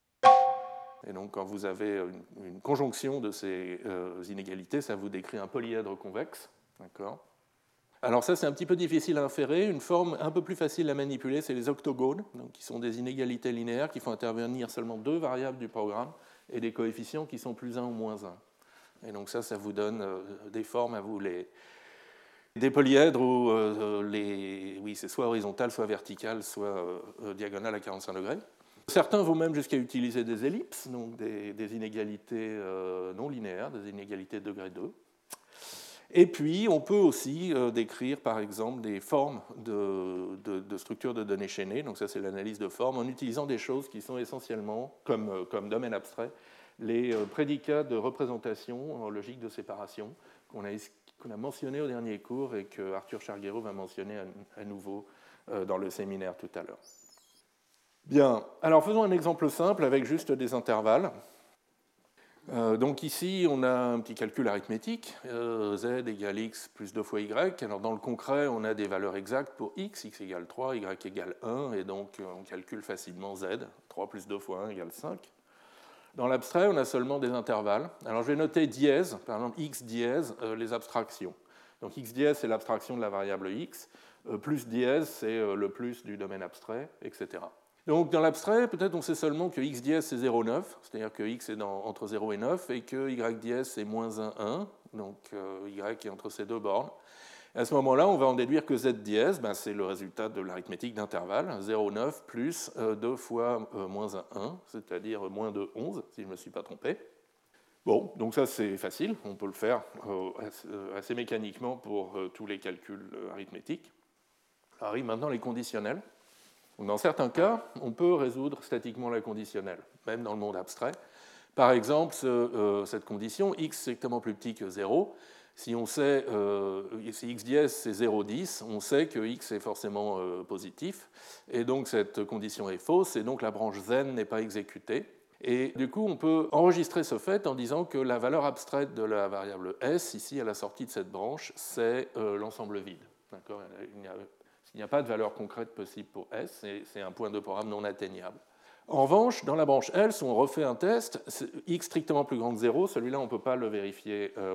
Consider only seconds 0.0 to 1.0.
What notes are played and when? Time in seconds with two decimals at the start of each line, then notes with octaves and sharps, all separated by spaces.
0.23 C5 F#5 G5 C#6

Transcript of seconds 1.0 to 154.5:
Et donc, quand vous avez une, conjonction de ces inégalités, ça vous décrit un polyèdre convexe. D'accord? Alors ça, c'est un petit peu difficile à inférer. Une forme un peu plus facile à manipuler, c'est les octogones, donc, qui sont des inégalités linéaires qui font intervenir seulement deux variables du programme et des coefficients qui sont plus 1 ou moins 1. Et donc ça, ça vous donne euh, des formes à vous les, des polyèdres où euh, les, oui, c'est soit horizontal, soit vertical, soit euh, diagonal à 45 degrés. Certains vont même jusqu'à utiliser des ellipses, donc des, des inégalités non linéaires, des inégalités de degré 2. Et puis, on peut aussi euh, décrire, par exemple, des formes de, structures de données chaînées. Donc ça, c'est l'analyse de formes, en utilisant des choses qui sont essentiellement, comme, euh, domaine abstrait, les euh, prédicats de représentation en logique de séparation qu'on a, qu'on a mentionné au dernier cours et que Arthur Charguero va mentionner à, nouveau dans le séminaire tout à l'heure. Bien, alors faisons un exemple simple avec juste des intervalles. Euh, donc ici, on a un petit calcul arithmétique, euh, z égale x plus 2 fois y. Alors dans le concret, on a des valeurs exactes pour x, x égale 3, y égale 1, et donc euh, on calcule facilement z, 3 plus 2 fois 1 égale 5. Dans l'abstrait, on a seulement des intervalles. Alors je vais noter dièse, par exemple x dièse, les abstractions. Donc x dièse, c'est l'abstraction de la variable x, plus dièse, c'est le plus du domaine abstrait, etc. Donc dans l'abstrait, peut-être on sait seulement que x dièse c'est 0,9, c'est-à-dire que x est entre 0 et 9, et que y dièse c'est moins 1, 1, donc euh, y est entre ces deux bornes. à ce moment-là, on va en déduire que z dièse, ben, c'est le résultat de l'arithmétique d'intervalle, 0,9 plus 2 euh, fois euh, moins 1, 1, c'est-à-dire moins de 11, si je ne me suis pas trompé. Bon, donc ça c'est facile, on peut le faire assez mécaniquement pour tous les calculs arithmétiques. Arrive maintenant les conditionnels dans certains cas, on peut résoudre statiquement la conditionnelle, même dans le monde abstrait. Par exemple, euh, cette condition, x strictement plus petit que 0, si on sait, euh, x dièse c'est 0,10, on sait que x est forcément euh, positif, et donc cette condition est fausse, et donc la branche zen n'est pas exécutée. Et du coup, on peut enregistrer ce fait en disant que la valeur abstraite de la variable s, ici à la sortie de cette branche, c'est l'ensemble vide. Pas de valeur concrète possible pour S, c'est un point de programme non atteignable. En revanche, dans la branche L, si on refait un test, x strictement plus grand que 0, celui-là, on ne peut pas le vérifier, on ne